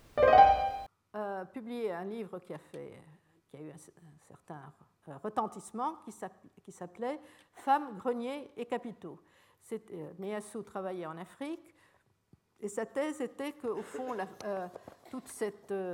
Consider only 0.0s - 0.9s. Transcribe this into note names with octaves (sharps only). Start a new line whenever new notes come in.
D5
C5
D#5
F#5
G5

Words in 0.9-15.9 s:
euh, publié un livre qui a, fait, qui a eu un, certain euh, retentissement, qui s'appelait Femmes, greniers et capitaux. Meyassou travaillait en Afrique, et sa thèse était qu'au fond, toute cette